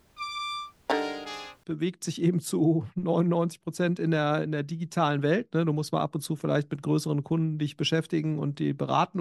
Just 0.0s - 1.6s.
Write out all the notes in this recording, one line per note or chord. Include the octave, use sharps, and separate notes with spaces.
D6
D3 G3 G#3 D#4 A#4
C4 D4 G#4